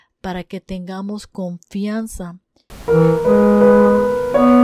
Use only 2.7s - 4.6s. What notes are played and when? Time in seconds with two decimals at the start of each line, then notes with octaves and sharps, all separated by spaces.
2.88 E3 A#4
3.25 G#3 B4
3.61 B4
4.34 B3 C#5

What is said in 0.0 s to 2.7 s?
para que tengamos confianza